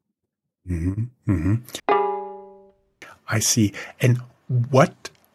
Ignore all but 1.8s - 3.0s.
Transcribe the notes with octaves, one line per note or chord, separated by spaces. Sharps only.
G3 G#4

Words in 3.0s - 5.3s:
I see. And what